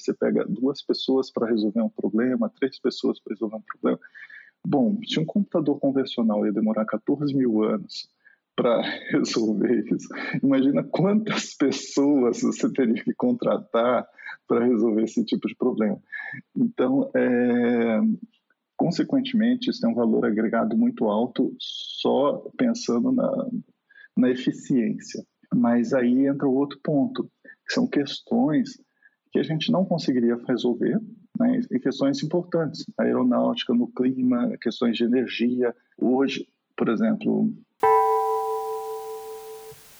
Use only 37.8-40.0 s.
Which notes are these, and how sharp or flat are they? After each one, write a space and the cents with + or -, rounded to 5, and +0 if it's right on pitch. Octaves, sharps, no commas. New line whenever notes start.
A4 +0 G5 +0 B5 +0